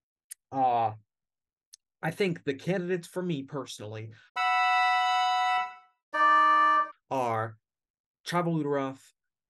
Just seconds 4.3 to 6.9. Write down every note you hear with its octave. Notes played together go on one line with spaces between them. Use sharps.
F#5 B5 E6
D#4 D5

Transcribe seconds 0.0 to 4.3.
Uh, I think the candidates for me personally